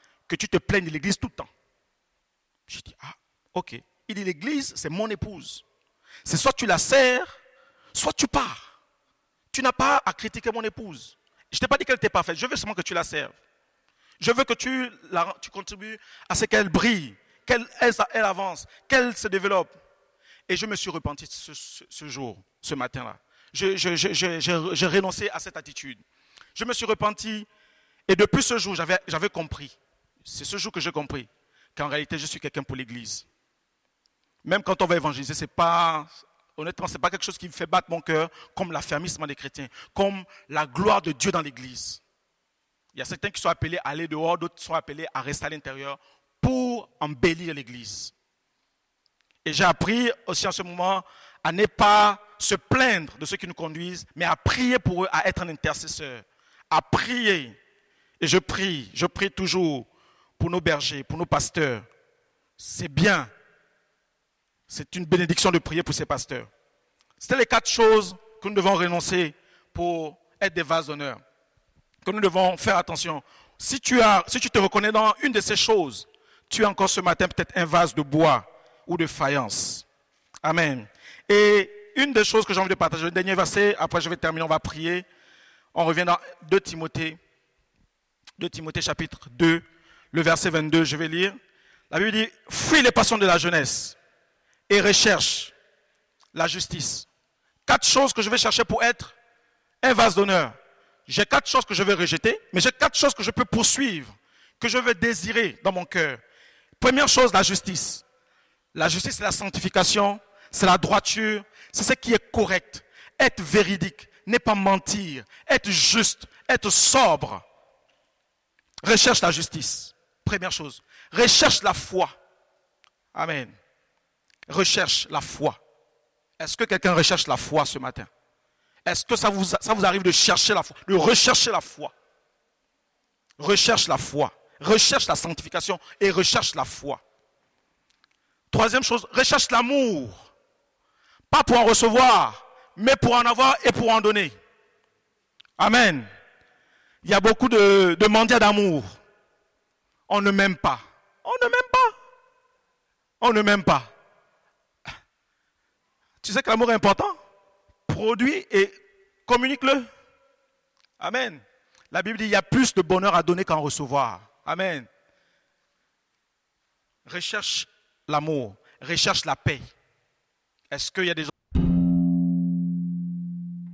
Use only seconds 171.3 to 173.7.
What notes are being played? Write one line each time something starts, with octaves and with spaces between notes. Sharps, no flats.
F3 C4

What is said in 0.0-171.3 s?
que tu te plaignes de l'Église tout le temps. J'ai dit, ah, ok. Il dit, l'Église, c'est mon épouse. C'est soit tu la sers, soit tu pars. Tu n'as pas à critiquer mon épouse. Je ne t'ai pas dit qu'elle n'était pas faite. Je veux seulement que tu la serves. Je veux que tu, contribues à ce qu'elle brille, qu'elle elle, avance, qu'elle se développe. Et je me suis repenti ce jour, ce matin-là j'ai renoncé à cette attitude. Je me suis repenti et depuis ce jour, j'avais compris. C'est ce jour que j'ai compris qu'en réalité, je suis quelqu'un pour l'Église. Même quand on va évangéliser, c'est pas, honnêtement, c'est pas quelque chose qui me fait battre mon cœur comme l'affermissement des chrétiens, comme la gloire de Dieu dans l'Église. Il y a certains qui sont appelés à aller dehors, d'autres sont appelés à rester à l'intérieur pour embellir l'Église. Et j'ai appris aussi en ce moment à ne pas se plaindre de ceux qui nous conduisent, mais à prier pour eux, à être un intercesseur, à prier. Et je prie, je prie toujours pour nos bergers, pour nos pasteurs. C'est bien. C'est une bénédiction de prier pour ces pasteurs. C'était les quatre choses que nous devons renoncer pour être des vases d'honneur. Que nous devons faire attention. Si tu, as, si tu te reconnais dans une de ces choses, tu es encore ce matin peut-être un vase de bois ou de faïence. Amen. Et une des choses que j'ai envie de partager, le dernier verset, après je vais terminer, on va prier. On revient dans 2 Timothée, 2 Timothée chapitre 2, le verset 22, je vais lire. La Bible dit, fuis les passions de la jeunesse et recherche la justice. Quatre choses que je vais chercher pour être un vase d'honneur. J'ai quatre choses que je vais rejeter, mais j'ai quatre choses que je peux poursuivre, que je veux désirer dans mon cœur. Première chose, la justice. La justice, c'est la sanctification, c'est la droiture, c'est ce qui est correct. Être véridique, n'est pas mentir, être juste, être sobre. Recherche la justice. Première chose. Recherche la foi. Amen. Recherche la foi. Est-ce que quelqu'un recherche la foi ce matin? Est-ce que ça vous, arrive de chercher la foi, de rechercher la foi? Recherche la foi. Recherche la sanctification et recherche la foi. Troisième chose, recherche l'amour. Pas pour en recevoir, mais pour en avoir et pour en donner. Amen. Il y a beaucoup de, de mendiants d'amour. On ne m'aime pas. On ne m'aime pas. On ne m'aime pas. Tu sais que l'amour est important? Produis et communique-le. Amen. La Bible dit il y a plus de bonheur à donner qu'à en recevoir. Amen. Recherche l'amour, recherche la paix. Est-ce qu'il y a des